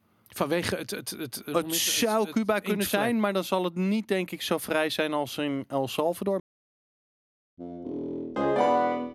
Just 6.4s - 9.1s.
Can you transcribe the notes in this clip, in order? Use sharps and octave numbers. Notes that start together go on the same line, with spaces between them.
F2
E1
C#2 G#3 G#4 C5
E1 B3 D5 F#5 B5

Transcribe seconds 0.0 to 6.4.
Vanwege het... Het, het, Het zou het Cuba kunnen zijn, maar dan zal het niet, denk ik, zo vrij zijn als in El Salvador.